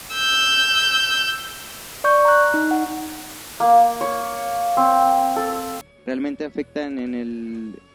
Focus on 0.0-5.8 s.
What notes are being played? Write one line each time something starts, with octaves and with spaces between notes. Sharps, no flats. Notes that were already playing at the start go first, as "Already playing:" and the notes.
E6 G6
D5 C#6 G6
A#5 F#6
D#4
F#5
A#3
C#5
C4
A4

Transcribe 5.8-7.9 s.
realmente afectan en el,